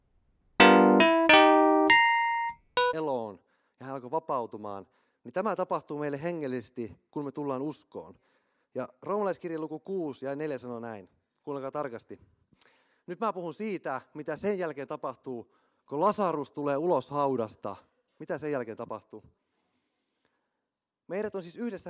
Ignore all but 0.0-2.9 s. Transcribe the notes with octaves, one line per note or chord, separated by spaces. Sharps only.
G3 B3 D4 F4 A#4
E4
D#4 G4
A#5 C7
B4